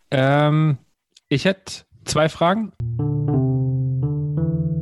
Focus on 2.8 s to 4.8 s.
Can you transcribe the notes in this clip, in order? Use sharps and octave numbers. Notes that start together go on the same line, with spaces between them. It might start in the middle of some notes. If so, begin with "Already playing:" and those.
Already playing: A#2
D3
D3
C3
D3
E3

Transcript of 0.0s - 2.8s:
Ähm, ich hätte Zwei Fragen.